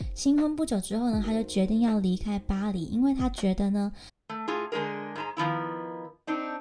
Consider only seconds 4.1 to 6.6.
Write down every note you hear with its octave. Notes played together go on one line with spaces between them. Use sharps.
A3
A2 F4 G#4
D3 G#3 D4 G#4 A#4
G#2 G#3 A#5
D#3 F3 B3 E4
C4 D4 D#4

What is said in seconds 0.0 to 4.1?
新婚不久之后呢，他就决定要离开巴黎，因为他觉得呢，